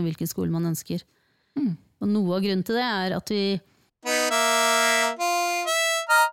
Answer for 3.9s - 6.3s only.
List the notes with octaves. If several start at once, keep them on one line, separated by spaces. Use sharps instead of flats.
B3 D#4
A#3 E5
F4
E5
D#5 A#5 F6